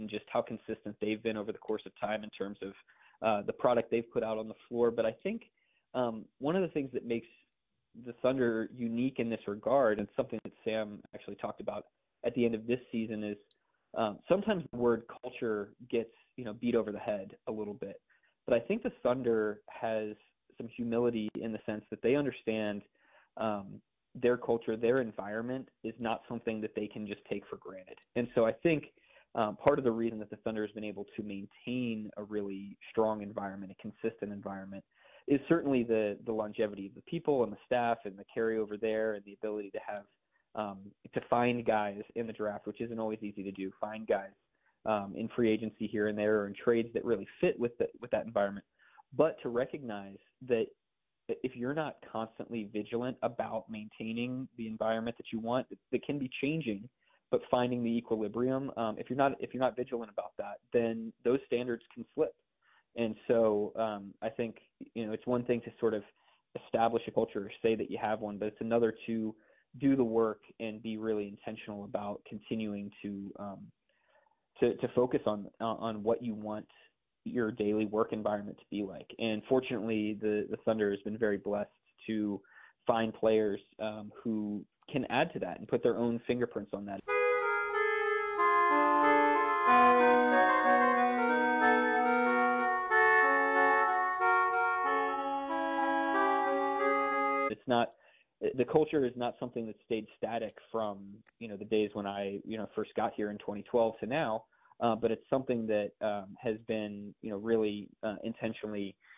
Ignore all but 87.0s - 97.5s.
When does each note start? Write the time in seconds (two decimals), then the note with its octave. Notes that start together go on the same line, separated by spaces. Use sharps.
87.08 G#4 B4
87.41 G#4 A#4
87.73 G#4 A4
88.05 G#4
88.38 F4 G#4
88.70 D4
89.02 G#4 A4
89.34 F4
89.67 B3 B4
89.99 D#4
90.31 F#4 C#5
90.48 C5
90.64 B3 C#5
90.80 C5
90.96 B3 B4
91.18 A#4
91.29 D#4
91.61 B3 A4
91.83 A4
91.93 B3
92.04 A#4
92.26 F#4
92.58 F#4
92.90 F#4 A4
93.23 C#4
93.55 F#4
93.87 F#4
94.20 F#4 A#4
94.52 F#4 A#4
94.84 C#4 A4
95.17 C#4
95.49 E4
95.81 C#4
96.14 G4
96.46 C#4
96.78 C#4 G#4
97.11 C#4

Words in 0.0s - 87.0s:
and just how consistent they've been over the course of time in terms of uh, the product they've put out on the floor. But I think um, one of the things that makes the Thunder unique in this regard, and something that Sam actually talked about at the end of this season, is um, sometimes the word culture gets you know beat over the head a little bit. But I think the Thunder has some humility in the sense that they understand um, their culture, their environment is not something that they can just take for granted. And so I think um, part of the reason that the Thunder has been able to maintain a really strong environment, a consistent environment, is certainly the the longevity of the people and the staff and the carryover there and the ability to have um, to find guys in the draft, which isn't always easy to do. Find guys um, in free agency here and there or in trades that really fit with the, with that environment, but to recognize that if you're not constantly vigilant about maintaining the environment that you want, that can be changing, but finding the equilibrium. Um, if you're not if you're not vigilant about that, then those standards can slip. And so um, I think you know it's one thing to sort of establish a culture or say that you have one, but it's another to do the work and be really intentional about continuing to um, to, to focus on on what you want your daily work environment to be like. And fortunately, the the Thunder has been very blessed to find players um, who can add to that and put their own fingerprints on that.